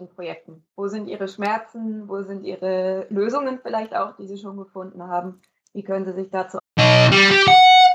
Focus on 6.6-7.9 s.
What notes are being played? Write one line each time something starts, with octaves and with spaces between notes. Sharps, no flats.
B1 D#5
G3
G4
F#5